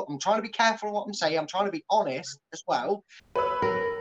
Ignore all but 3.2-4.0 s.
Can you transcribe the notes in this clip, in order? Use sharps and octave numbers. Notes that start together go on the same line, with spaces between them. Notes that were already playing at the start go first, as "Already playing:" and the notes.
B4 C#5 E6
A#4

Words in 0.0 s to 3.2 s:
I'm trying to be careful of what I'm saying. I'm trying to be honest as well,